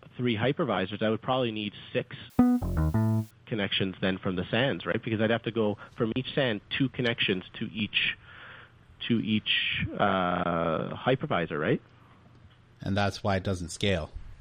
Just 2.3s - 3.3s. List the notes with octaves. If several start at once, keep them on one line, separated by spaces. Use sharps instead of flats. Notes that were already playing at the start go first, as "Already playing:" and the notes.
B3
F1
D#2
A2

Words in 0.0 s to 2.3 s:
three hypervisors, I would probably need six